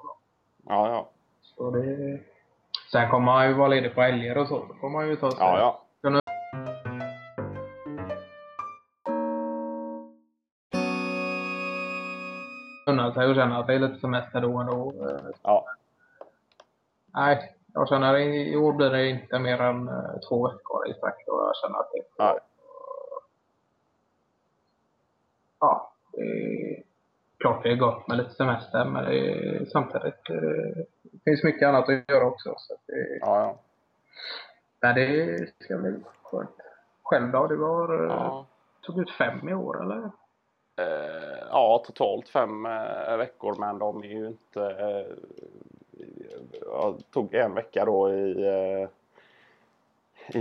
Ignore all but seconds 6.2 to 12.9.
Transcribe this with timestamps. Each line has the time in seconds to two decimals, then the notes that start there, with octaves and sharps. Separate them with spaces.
6.27 F5
6.53 C3
6.66 D#5
6.85 B2
7.00 E5
7.38 G1
7.55 C5
7.86 D3
7.98 F#2
8.09 D5
8.59 D6
9.06 A#3 D#4 C#5 A#5
10.73 F#3 B3 C#4 A4 C#5 D#6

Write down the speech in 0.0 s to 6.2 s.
Då. Ja, ja. Så det... Sen kommer man ju vara ledig på helger och så. Då får man ju ta sig, Ja, ja. kunna